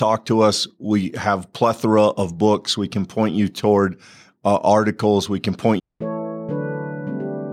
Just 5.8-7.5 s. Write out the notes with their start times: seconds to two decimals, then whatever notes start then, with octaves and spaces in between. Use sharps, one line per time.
6.01 E3 A3 A4 C#5
6.49 D3 F#3 D4 B4
7.07 G3 A3 C4
7.20 G4